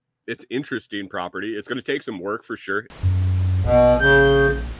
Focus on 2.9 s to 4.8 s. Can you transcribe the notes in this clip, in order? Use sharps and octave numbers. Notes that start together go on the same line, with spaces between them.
F#2
A#1 B2
C#3 G6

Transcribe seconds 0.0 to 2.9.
it's interesting property. It's going to take some work for sure.